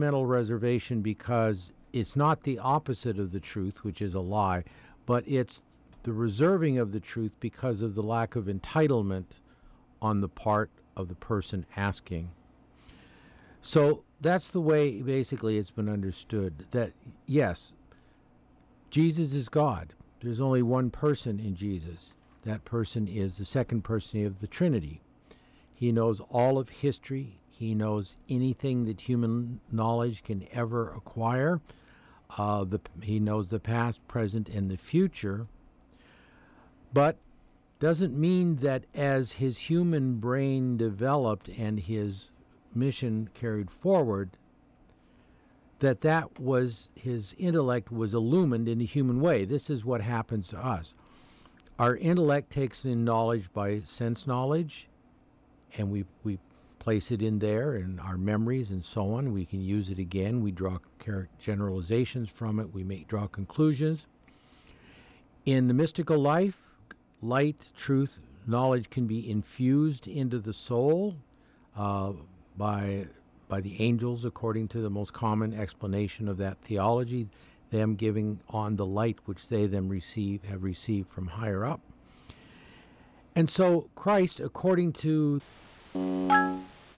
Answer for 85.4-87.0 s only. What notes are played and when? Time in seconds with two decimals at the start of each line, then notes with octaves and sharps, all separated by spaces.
85.95 F#2
86.30 G#5 E6 G#6